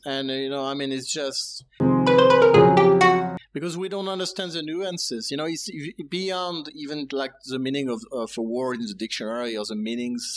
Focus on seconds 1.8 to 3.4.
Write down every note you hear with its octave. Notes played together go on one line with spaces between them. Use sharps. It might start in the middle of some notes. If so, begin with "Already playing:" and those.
Already playing: F2 C3 D#3 G#3 C4
B4 B5
C5 C6
B4 B5
A#4 A#5
F2 C#3 F#3 G#4 G#5
G4 G5
F#4 F#5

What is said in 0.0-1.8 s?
Mm-hmm. And you know, I mean, it's just